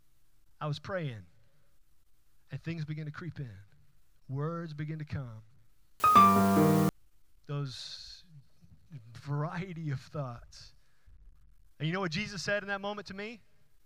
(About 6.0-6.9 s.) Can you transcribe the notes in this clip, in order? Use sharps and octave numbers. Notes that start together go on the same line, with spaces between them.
D#6
G2 D6
G2
D#3